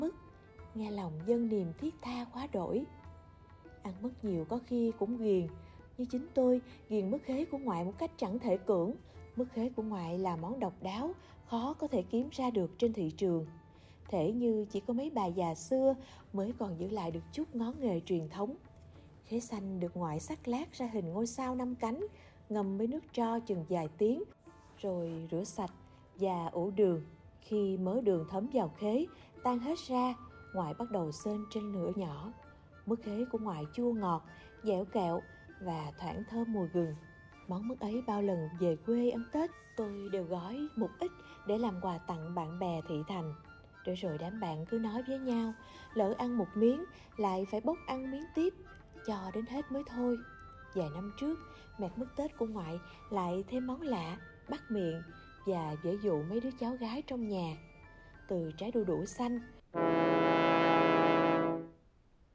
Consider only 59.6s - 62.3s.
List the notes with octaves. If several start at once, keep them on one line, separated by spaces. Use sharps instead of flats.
D#2 G#2 C#3 E3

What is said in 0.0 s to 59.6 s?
mứt nghe lòng dân niềm thiết tha quá đổi. Ăn mứt nhiều có khi cũng ghiền như chính tôi ghiền mứt khế của ngoại một cách chẳng thể cưỡng. Mứt khế của ngoại là món độc đáo khó có thể kiếm ra được trên thị trường thể như chỉ có mấy bà già xưa mới còn giữ lại được chút ngón nghề truyền thống Khế xanh được ngoại sắc lát ra hình ngôi sao năm cánh, ngâm với nước tro chừng vài tiếng, rồi rửa sạch và ủ đường. Khi mớ đường thấm vào khế, tan hết ra, ngoại bắt đầu sên trên lửa nhỏ. Mứt khế của ngoại chua ngọt, dẻo kẹo và thoảng thơm mùi gừng. Món mứt ấy bao lần về quê ăn Tết, tôi đều gói một ít để làm quà tặng bạn bè thị thành. Rồi rồi đám bạn cứ nói với nhau, lỡ ăn một miếng lại phải bốc ăn miếng tiếp cho đến hết mới thôi. Vài năm trước mẹ mất tết của ngoại lại thêm món lạ bắt miệng và dễ dụ mấy đứa cháu gái trong nhà. Từ trái đu đủ xanh